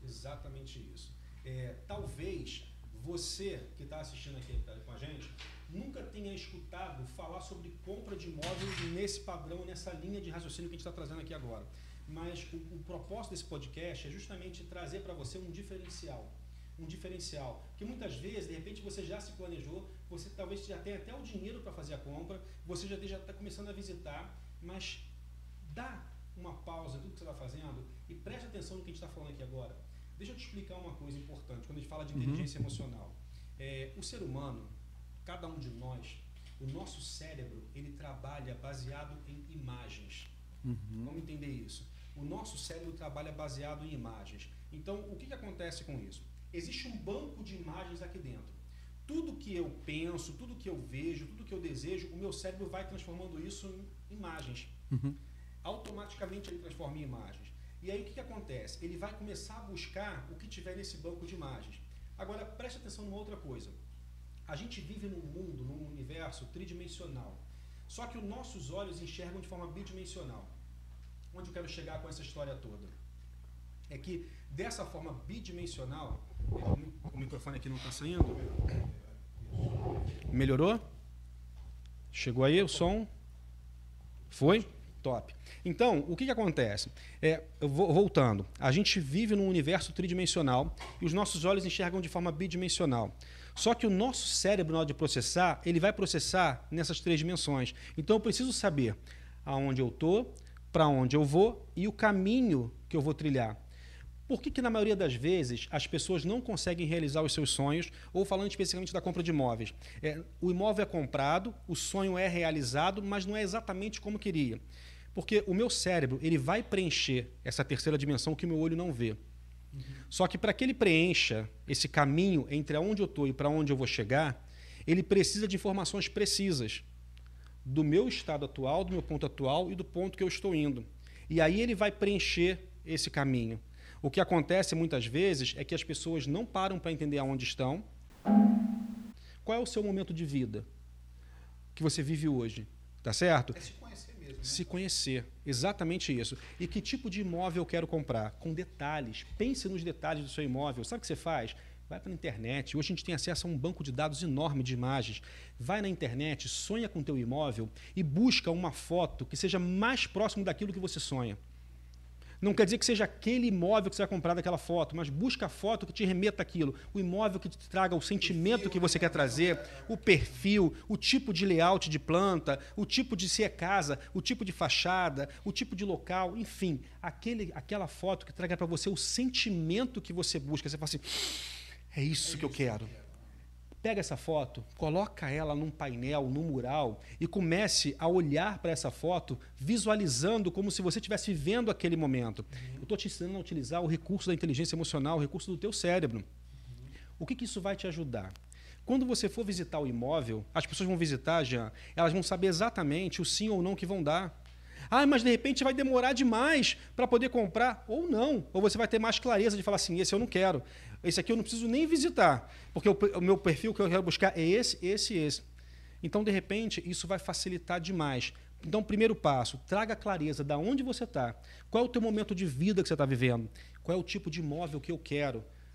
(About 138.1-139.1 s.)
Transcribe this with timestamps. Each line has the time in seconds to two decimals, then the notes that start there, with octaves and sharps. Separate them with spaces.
138.25 G3 G#3 A#3 B3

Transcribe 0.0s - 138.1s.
Exatamente isso. É, talvez você que está assistindo aqui tá com a gente nunca tenha escutado falar sobre compra de imóveis nesse padrão, nessa linha de raciocínio que a gente está trazendo aqui agora. Mas o, o propósito desse podcast é justamente trazer para você um diferencial. Um diferencial. Que muitas vezes, de repente, você já se planejou, você talvez já tenha até o dinheiro para fazer a compra, você já está começando a visitar, mas dá uma pausa tudo que você está fazendo e preste atenção no que a gente está falando aqui agora Deixa eu te explicar uma coisa importante quando a gente fala de uhum. inteligência uhum. emocional. É, o ser humano, cada um de nós, o nosso cérebro, ele trabalha baseado em imagens. Uhum. Vamos entender isso. O nosso cérebro trabalha baseado em imagens. Então, o que, que acontece com isso? Existe um banco de imagens aqui dentro. Tudo que eu penso, tudo que eu vejo, tudo que eu desejo, o meu cérebro vai transformando isso em imagens. Uhum. Automaticamente ele transforma em imagens. E aí o que, que acontece? Ele vai começar a buscar o que tiver nesse banco de imagens. Agora, preste atenção numa outra coisa. A gente vive num mundo, num universo tridimensional. Só que os nossos olhos enxergam de forma bidimensional. Onde eu quero chegar com essa história toda? É que dessa forma bidimensional, o microfone aqui não está saindo. Melhorou? Chegou aí o som? Foi? Top. Então, o que, que acontece? É, voltando, a gente vive num universo tridimensional e os nossos olhos enxergam de forma bidimensional. Só que o nosso cérebro, na hora de processar, ele vai processar nessas três dimensões. Então, eu preciso saber aonde eu estou, para onde eu vou e o caminho que eu vou trilhar. Por que, que, na maioria das vezes, as pessoas não conseguem realizar os seus sonhos, ou falando especificamente da compra de imóveis? É, o imóvel é comprado, o sonho é realizado, mas não é exatamente como queria. Porque o meu cérebro ele vai preencher essa terceira dimensão que o meu olho não vê. Uhum. Só que para que ele preencha esse caminho entre onde eu estou e para onde eu vou chegar, ele precisa de informações precisas do meu estado atual, do meu ponto atual e do ponto que eu estou indo. E aí ele vai preencher esse caminho. O que acontece muitas vezes é que as pessoas não param para entender aonde estão,